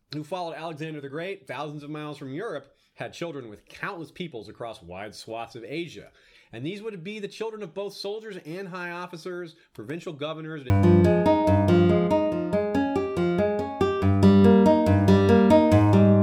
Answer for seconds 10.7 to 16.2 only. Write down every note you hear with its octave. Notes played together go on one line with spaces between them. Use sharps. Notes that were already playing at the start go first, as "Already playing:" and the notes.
Already playing: G2
F3
G#3
D#4
G2
F3
G#3
D#4
F3
G#3
C#4
G4
F3
G#3
C#4
G4
G2
G3
A#3
D#4
G2
G3
A#3
D#4
G#2
G3